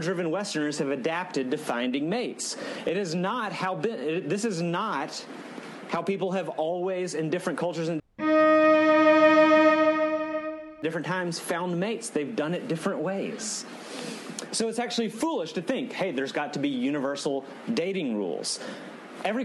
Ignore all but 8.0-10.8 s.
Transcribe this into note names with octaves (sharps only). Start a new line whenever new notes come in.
D#4 D#5